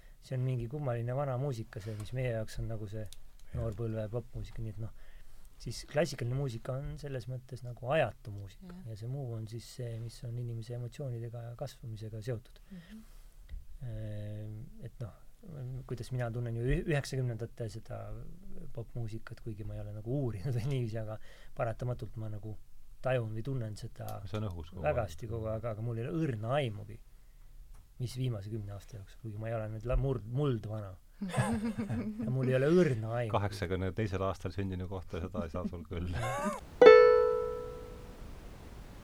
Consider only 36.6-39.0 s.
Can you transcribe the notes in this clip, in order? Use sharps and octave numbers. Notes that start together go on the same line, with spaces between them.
A4 B4